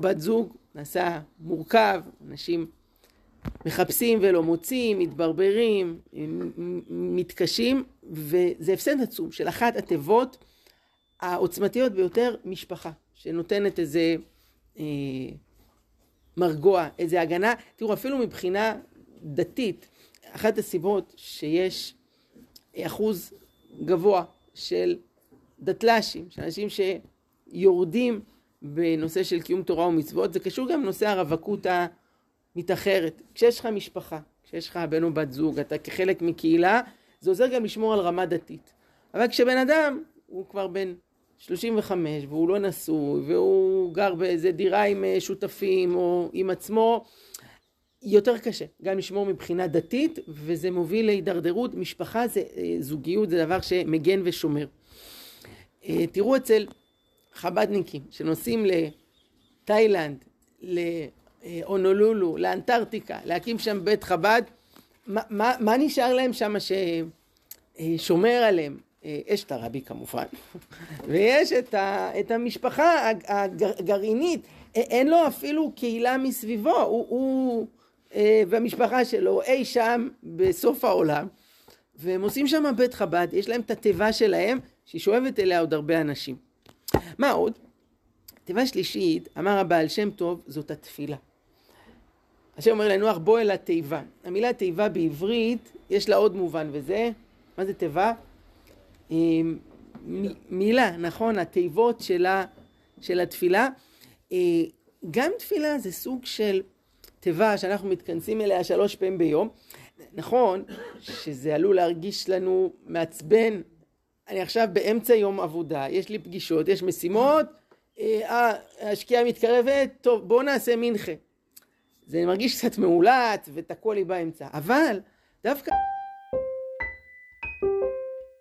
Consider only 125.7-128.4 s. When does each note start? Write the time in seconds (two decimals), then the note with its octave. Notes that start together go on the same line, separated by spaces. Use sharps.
125.71 G5
126.33 C5
126.80 B6
127.43 D#7
127.62 G4
127.82 C5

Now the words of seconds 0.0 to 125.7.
בת זוג נעשה מורכב, אנשים מחפשים ולא מוצאים, מתברברים, מתקשים, וזה הפסד עצום של אחת התיבות העוצמתיות ביותר, משפחה, שנותנת איזה אה, מרגוע, איזה הגנה. תראו, אפילו מבחינה דתית, אחת הסיבות שיש אחוז גבוה של דתל"שים, של אנשים שיורדים בנושא של קיום תורה ומצוות, זה קשור גם לנושא הרווקות המתאחרת. כשיש לך משפחה, כשיש לך בן או בת זוג, אתה כחלק מקהילה, זה עוזר גם לשמור על רמה דתית. אבל כשבן אדם הוא כבר בן 35 והוא לא נשוי והוא גר באיזה דירה עם אה, שותפים או עם עצמו, יותר קשה גם לשמור מבחינה דתית וזה מוביל להידרדרות. משפחה זה אה, זוגיות, זה דבר שמגן ושומר. אה, תראו אצל חב"דניקים שנוסעים לתאילנד, לאונולולו, לאנטארקטיקה, להקים שם בית חב"ד, מה, מה, מה נשאר להם שם ששומר עליהם? יש את הרבי כמובן, ויש את, ה, את המשפחה הגרעינית, אין לו אפילו קהילה מסביבו, הוא, הוא והמשפחה שלו אי שם בסוף העולם, והם עושים שם בית חב"ד, יש להם את התיבה שלהם, שהיא שואבת אליה עוד הרבה אנשים. מה עוד? תיבה שלישית, אמר הבעל שם טוב, זאת התפילה. השם אומר לנוח בוא אל התיבה. המילה תיבה בעברית יש לה עוד מובן וזה, מה זה תיבה? אמ, מילה, נכון, התיבות שלה, של התפילה. אה, גם תפילה זה סוג של תיבה שאנחנו מתכנסים אליה שלוש פעמים ביום. נכון שזה עלול להרגיש לנו מעצבן אני עכשיו באמצע יום עבודה, יש לי פגישות, יש משימות, אה, השקיעה מתקרבת, טוב בואו נעשה מנחה. זה מרגיש קצת מאולץ ותקוע לי באמצע, אבל דווקא